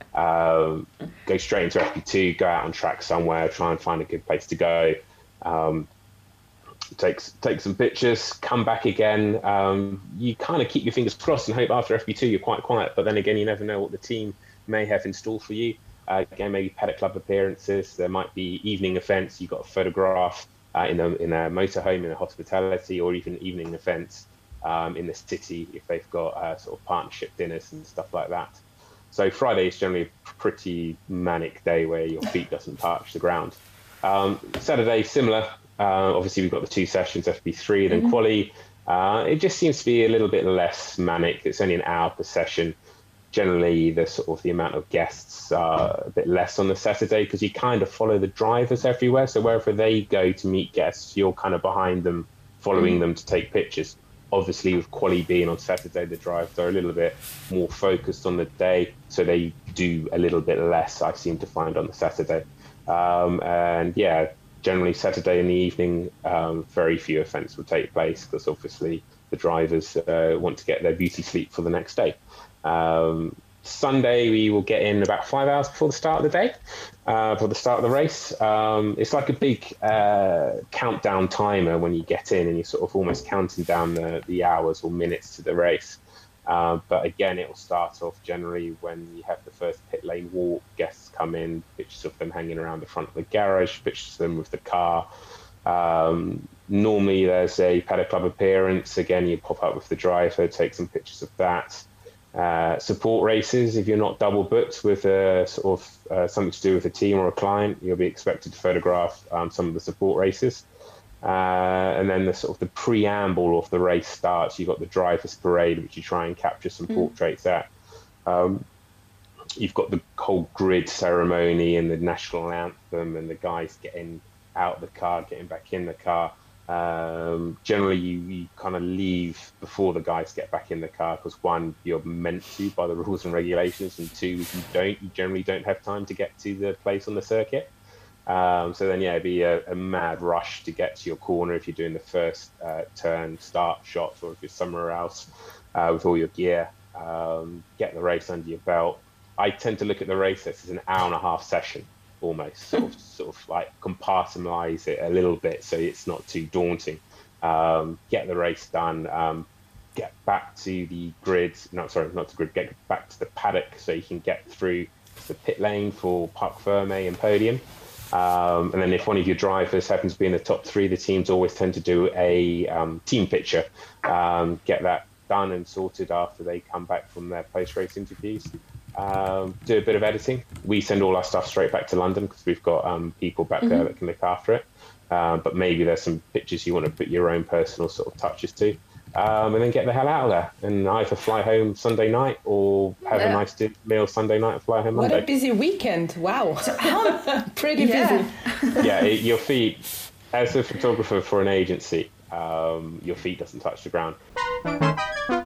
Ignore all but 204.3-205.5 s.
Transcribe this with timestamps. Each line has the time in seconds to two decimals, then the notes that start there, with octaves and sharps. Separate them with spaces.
204.36 B4 A#5 C6
204.65 E3 D4 D7
204.80 D#3 A3 C#4 C6 E7
204.97 D#5 G5 B5
205.12 D5 G#6
205.29 B3 F4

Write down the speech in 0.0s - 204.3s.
Um, go straight into FP2, go out on track somewhere, try and find a good place to go. Um, take take some pictures, come back again. Um, you kind of keep your fingers crossed and hope after FP2 you're quite quiet, but then again, you never know what the team may have in store for you. Uh, again, maybe paddock club appearances. There might be evening events. You've got a photograph uh, in a in a motorhome, in a hospitality, or even evening events um, in the city if they've got uh, sort of partnership dinners and stuff like that. So Friday is generally a pretty manic day where your feet doesn't touch the ground. Um, Saturday similar. Uh, obviously we've got the two sessions FP3 and then mm-hmm. quali. Uh, it just seems to be a little bit less manic. It's only an hour per session. Generally, the sort of the amount of guests are a bit less on the Saturday because you kind of follow the drivers everywhere. So wherever they go to meet guests, you're kind of behind them, following mm. them to take pictures obviously with quali being on Saturday, the drives are a little bit more focused on the day, so they do a little bit less. I seem to find on the Saturday, um, and yeah, generally Saturday in the evening, um, very few events will take place because obviously the drivers uh, want to get their beauty sleep for the next day. Um, Sunday, we will get in about five hours before the start of the day, uh, for the start of the race. Um, it's like a big uh, countdown timer when you get in, and you're sort of almost counting down the, the hours or minutes to the race. Uh, but again, it will start off generally when you have the first pit lane walk. Guests come in, pictures of them hanging around the front of the garage, pictures of them with the car. Um, normally, there's a paddock club appearance. Again, you pop up with the driver, take some pictures of that. Uh, support races. If you're not double booked with a sort of uh, something to do with a team or a client, you'll be expected to photograph um, some of the support races. Uh, and then the sort of the preamble of the race starts. You've got the drivers' parade, which you try and capture some mm. portraits at. Um, you've got the whole grid ceremony and the national anthem, and the guys getting out of the car, getting back in the car. Um, generally, you, you kind of leave before the guys get back in the car because one, you're meant to by the rules and regulations, and two, if you don't, you generally don't have time to get to the place on the circuit. Um, so then, yeah, it'd be a, a, mad rush to get to your corner if you're doing the first uh, turn start shots, or if you're somewhere else uh, with all your gear. Um, get the race under your belt. I tend to look at the race as an hour and a half session almost sort of sort of like compartmentalize it a little bit so it's not too daunting. Um, get the race done. Um, get back to the grid. No, sorry, not the grid. Get back to the paddock so you can get through the pit lane for Parc Ferme and podium. Um, and then if one of your drivers happens to be in the top three, the teams always tend to do a um, team picture. Um, get that done and sorted after they come back from their post race interviews. Um, do a bit of editing. We send all our stuff straight back to London because we've got um, people back there that can look after it. Um, but maybe there's some pictures you want to put your own personal sort of touches to. Um, and then get the hell out of there and either fly home Sunday night or have a nice meal Sunday night and fly home What a busy weekend! Wow, pretty Yeah. busy. yeah, it, your feet, as a photographer for an agency, um, your feet doesn't touch the ground.